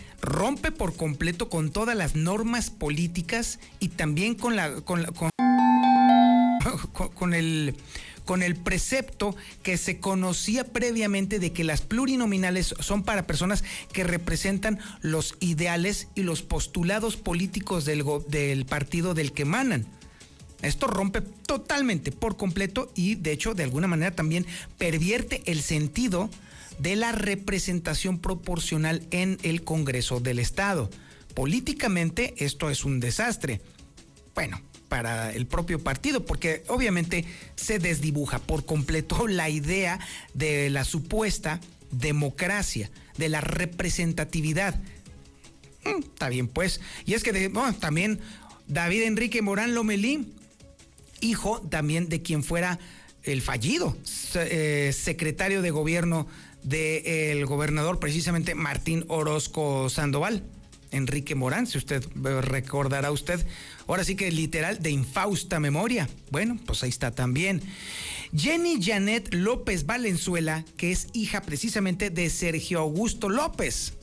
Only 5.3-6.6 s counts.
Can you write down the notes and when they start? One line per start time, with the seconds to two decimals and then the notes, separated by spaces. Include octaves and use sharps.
5.39 B3 G5
5.58 B3 A5
5.77 B3
5.83 G5
5.96 B3
6.09 F5